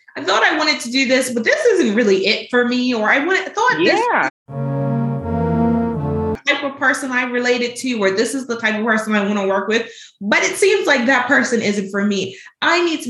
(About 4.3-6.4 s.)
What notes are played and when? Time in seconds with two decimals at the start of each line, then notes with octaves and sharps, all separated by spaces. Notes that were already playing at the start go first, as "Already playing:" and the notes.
4.51 C#3 G3 A#3 C#4
5.25 F2 E3 A#3
5.99 F2 D3 A3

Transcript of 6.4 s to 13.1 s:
this type of person I related to, or this is the type of person I want to work with. But it seems like that person isn't for me. I need to